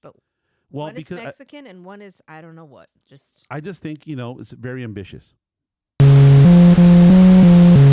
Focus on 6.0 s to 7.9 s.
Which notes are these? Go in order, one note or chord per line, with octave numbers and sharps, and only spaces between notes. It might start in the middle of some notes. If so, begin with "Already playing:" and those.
Already playing: C#3
F3
F3
F#3
F3
C#3